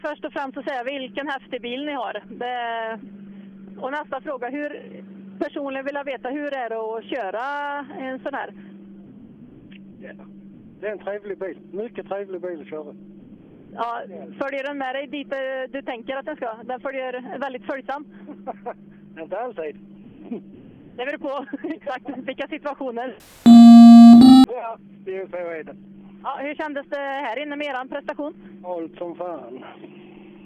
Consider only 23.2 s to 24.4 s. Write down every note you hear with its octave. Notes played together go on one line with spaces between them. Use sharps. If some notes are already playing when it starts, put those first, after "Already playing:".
A#3
C4